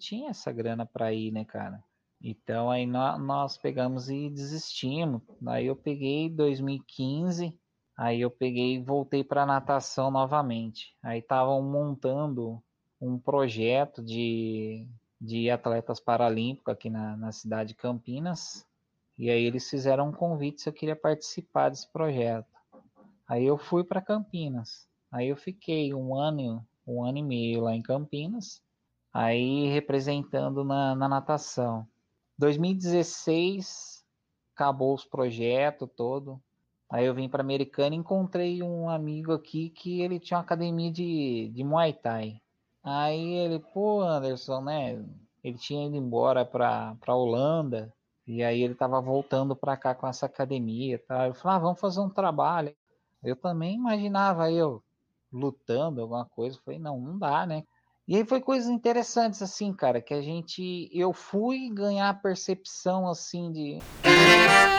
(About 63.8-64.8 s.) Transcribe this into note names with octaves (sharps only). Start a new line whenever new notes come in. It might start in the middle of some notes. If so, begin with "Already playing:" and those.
D3 F3 F4
E3 G3
F3 A3
F3 A3
G3 A#3 G4